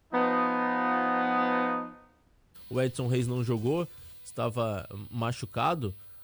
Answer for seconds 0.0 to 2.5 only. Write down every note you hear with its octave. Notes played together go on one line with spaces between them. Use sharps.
F3 B3 D#4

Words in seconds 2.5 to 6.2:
o Edson Reis não jogou, estava machucado,